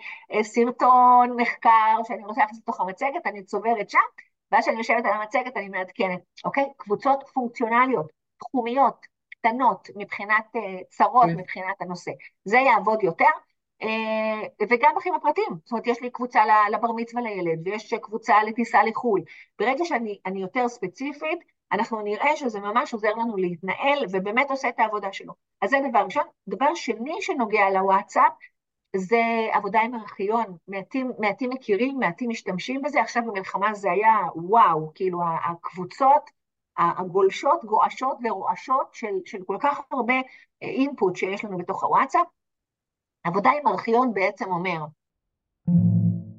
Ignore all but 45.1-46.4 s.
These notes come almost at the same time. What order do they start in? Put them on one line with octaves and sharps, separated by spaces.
F3 E3 A2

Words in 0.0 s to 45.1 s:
אה, סרטון, מחקר, שאני רוצה להכניס לתוך המצגת, אני צוברת שם, ואז כשאני יושבת על המצגת אני מעדכנת, אוקיי? קבוצות פונקציונליות, תחומיות, קטנות, מבחינת צרות, כן. מבחינת הנושא. זה יעבוד יותר. אה, וגם בחיים הפרטיים, זאת אומרת, יש לי קבוצה לבר מצווה לילד, ויש קבוצה לטיסה לחו"ל. ברגע שאני יותר ספציפית, אנחנו נראה שזה ממש עוזר לנו להתנהל, ובאמת עושה את העבודה שלו. אז זה דבר ראשון. דבר שני שנוגע לוואטסאפ, זה עבודה עם ארכיון. מעטים, מעטים מכירים, מעטים משתמשים בזה, עכשיו במלחמה זה היה וואו, כאילו הקבוצות הגולשות, גועשות ורועשות של, של כל כך הרבה אינפוט שיש לנו בתוך הוואטסאפ, עבודה עם ארכיון בעצם אומר